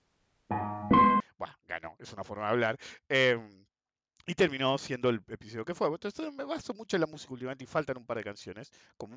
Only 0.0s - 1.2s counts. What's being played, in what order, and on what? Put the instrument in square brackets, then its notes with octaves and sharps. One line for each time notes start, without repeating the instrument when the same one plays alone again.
[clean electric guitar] G#2
[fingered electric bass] G#3 B3 [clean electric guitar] B4 C6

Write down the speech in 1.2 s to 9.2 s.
Bueno, ganó, es una forma de hablar. Em, y terminó siendo el episodio que fue. Entonces me baso mucho en la música últimamente y faltan un par de canciones, como